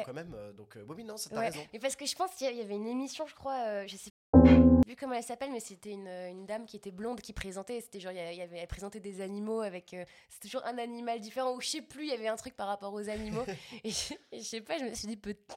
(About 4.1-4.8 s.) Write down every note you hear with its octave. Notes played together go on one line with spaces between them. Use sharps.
E2 C4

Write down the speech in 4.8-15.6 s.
plus comment elle s'appelle, mais c'était une, euh, une dame qui était blonde qui présentait. C'était genre, il y avait, elle présentait des animaux avec. euh, c'est toujours un animal différent, ou je sais plus, il y avait un truc par rapport aux animaux. et je, et je sais pas, je me suis dit, peut-